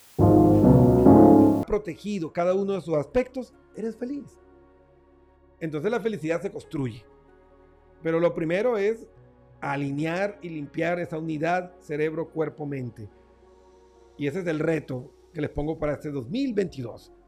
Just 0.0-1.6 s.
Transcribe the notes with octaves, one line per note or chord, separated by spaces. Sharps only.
G#1 G#2 F3
C#2 B2 F#3
G#2 F3 A3 C#4